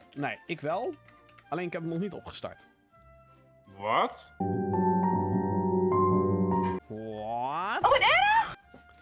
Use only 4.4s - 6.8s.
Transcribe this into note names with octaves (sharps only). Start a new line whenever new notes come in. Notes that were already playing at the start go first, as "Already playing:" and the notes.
Already playing: G2 F#3 G5
G2
F#3 A5
F#3
A#5
G2
G2
F#3
F#3
G2 C6
G2
F#3
F#2 A#5